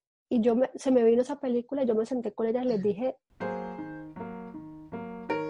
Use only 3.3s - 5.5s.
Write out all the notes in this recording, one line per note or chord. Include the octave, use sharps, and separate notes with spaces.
F#3 A#3 G#4 C5
D#3
F#3 A#3
D#3
F#3 A#3
D#3 A#4 C#5